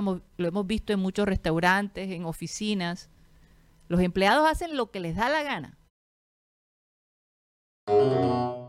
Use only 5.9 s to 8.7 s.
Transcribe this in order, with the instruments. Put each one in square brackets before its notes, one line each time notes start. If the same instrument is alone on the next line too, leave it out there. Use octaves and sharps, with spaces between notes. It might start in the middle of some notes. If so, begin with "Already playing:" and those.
[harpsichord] G#2
C3
F#2
B2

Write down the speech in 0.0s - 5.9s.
hemos, lo hemos visto en muchos restaurantes, en oficinas, los empleados hacen lo que les da la gana,